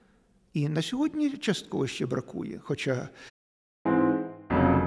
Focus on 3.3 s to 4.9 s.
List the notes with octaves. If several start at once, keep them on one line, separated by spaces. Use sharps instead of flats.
G#2 E3 G#3 C4
F1 F2 C#3 F#3 A#3